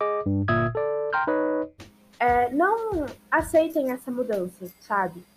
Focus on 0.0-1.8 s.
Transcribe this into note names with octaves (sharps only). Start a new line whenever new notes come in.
G#4 D#5 D6
G2
G1 A#2 E5 D#6 E6 G#6
A4 D5
G5 A#5 C6 F6 G6
D#4 B4 C#5 D#5